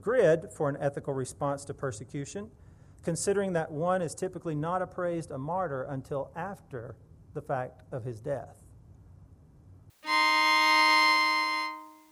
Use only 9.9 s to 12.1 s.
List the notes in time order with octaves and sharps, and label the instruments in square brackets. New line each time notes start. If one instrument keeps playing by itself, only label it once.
[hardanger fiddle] D#4 C6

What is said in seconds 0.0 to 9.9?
grid for an ethical response to persecution, considering that one is typically not appraised a martyr until after the fact of his death.